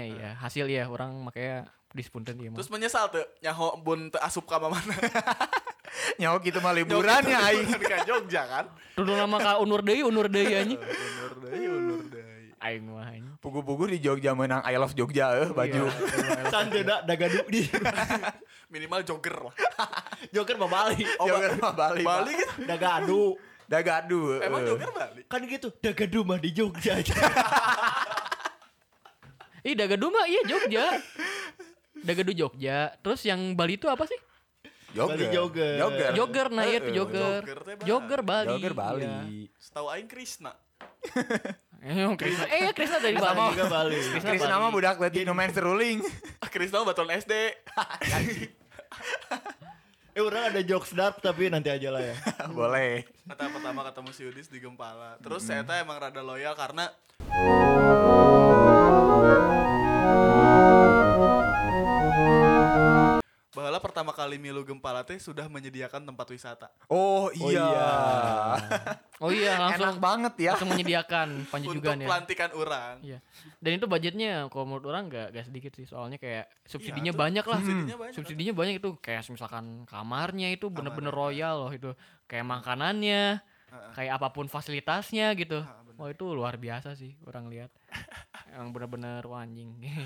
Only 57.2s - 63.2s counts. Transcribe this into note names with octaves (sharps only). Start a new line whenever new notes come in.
F#2 G#5
B3 A#5
C#3 G#5
G#3 F5
F#2 D#5
B3
C#3
G#3
A#2 B4
D#4
G#4
F3 F4
B3 F#4
A#2 G#4
D#4 A#4
C#5
F3 B4
B3 G#5
B2 A#5
D#4 G#5
F#3
A#3 F#5
B2
D#4
F#3
A#3
G#2 F5
G#2 D#5
F#3
B3 D#5
G#2 F5
G#2 G#5
F#3 A#5
B3 A#5
D#3 F#5
D#3 G#5
A#3 A#5
D#4 G#5
D#3 F#5
D#3
F5
A#3
D#4 F#5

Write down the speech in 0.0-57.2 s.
iya, hasil ya orang makanya dispunten dia mah. Terus menyesal tuh nyaho bun asup ka mana. Nyawa gitu mah liburan ya aing. Ka Jogja kan. Tuh nama ka unur deui, unur deui anjing. Unur deui, unur deui. Aing mah. Pugu-pugu di Jogja menang I love Jogja eh baju. Santai dah dagadu di Minimal jogger lah. Joker mah Bali. Jogja mah Bali. Bali gitu. Dagadu. Dagadu. Emang eh. jogger Bali. Kan gitu, dagadu mah di Jogja. Ih, Dagadu mah iya Jogja. Dagadu Jogja. Terus yang Bali itu apa sih? Jogger. Bali jogger. Jogger. Jogger, nah iya Eh, tuh eh. jogger. Jogger Bali. Jogger Bali. Jogger. Iya. Setahu aing Krisna. Eh, Krisna. Eh, Krisna dari Bali Bali. juga Bali. Chris nama budak leutik nu main seruling. Ah, Krisna mah batuan SD. Eh orang ada jokes dark tapi nanti aja lah ya. Boleh. Kata pertama ketemu si Yudis di Gempala. Terus saya teh emang rada loyal karena